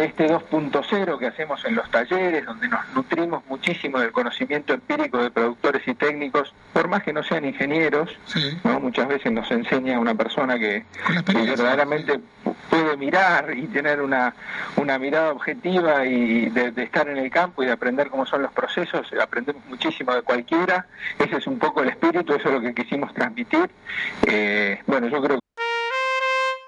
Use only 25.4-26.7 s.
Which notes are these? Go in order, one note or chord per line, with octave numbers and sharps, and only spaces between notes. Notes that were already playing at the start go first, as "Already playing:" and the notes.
A#4
C5
C5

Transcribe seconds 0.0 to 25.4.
este 2.0 que hacemos en los talleres, donde nos nutrimos muchísimo del conocimiento empírico de productores y técnicos, por más que no sean ingenieros, muchas veces nos enseña una persona que, verdaderamente puede mirar y tener una, una mirada objetiva y de, estar en el campo y de aprender cómo son los procesos, aprendemos muchísimo de cualquiera, ese es un poco el espíritu, eso es lo que quisimos transmitir. Eh, bueno, yo creo